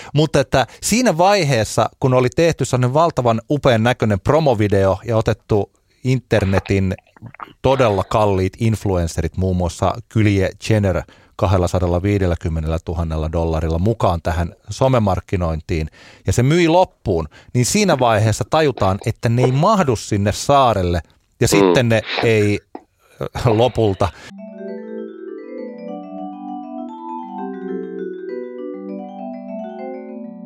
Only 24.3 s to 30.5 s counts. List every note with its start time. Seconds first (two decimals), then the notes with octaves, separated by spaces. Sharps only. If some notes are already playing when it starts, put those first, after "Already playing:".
Already playing: G3
24.38 A3 E5
24.48 D5
24.53 F#4
24.58 G4
24.68 A3 B4
24.78 A4
24.83 E4
24.88 G4
24.98 E4
25.08 F#4
25.14 E4 G4
25.28 D4 A4
25.38 B4
25.43 B3 C5
25.58 A3 B4
25.68 D5
25.73 F#3
25.78 D5
25.88 D4 F#5
26.03 G3 E5
26.18 D4 F#5
26.33 B3 G5
26.48 D4 F#5
26.63 B3 E5
26.78 E4
26.89 A5
26.93 E4 B5
27.08 B3 A5
27.19 G5
27.23 G3
27.28 F#5
27.38 C4 G4
27.54 F#3 F#4
27.62 G4
27.68 E4 A4
27.83 E4 G4
27.99 F#4
28.13 F#4 G4
28.29 B3 B4
28.44 F#4
28.59 D4
28.74 G3
28.89 B3 D5
28.99 F#5
29.04 G3 G5
29.19 B3 E5
29.33 G3 D5
29.48 A3 E5
29.59 F#5
29.64 F#4
29.69 G5
29.79 C4 C5
29.94 A3 D5
30.09 B3
30.24 F#3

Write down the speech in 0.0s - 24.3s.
Mutta että siinä vaiheessa, kun oli tehty sellainen valtavan upean näköinen promovideo ja otettu internetin todella kalliit influencerit, muun muassa Kylie Jenner– 250 000 dollarilla mukaan tähän somemarkkinointiin ja se myi loppuun, niin siinä vaiheessa tajutaan, että ne ei mahdu sinne saarelle ja sitten ne ei äh, lopulta,